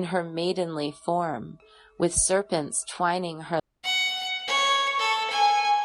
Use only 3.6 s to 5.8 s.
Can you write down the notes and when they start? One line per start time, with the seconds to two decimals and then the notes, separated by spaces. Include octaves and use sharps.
3.84 F#5
4.48 C#5
4.99 A4
5.30 G#5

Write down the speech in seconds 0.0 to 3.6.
her maidenly form, with serpents twining her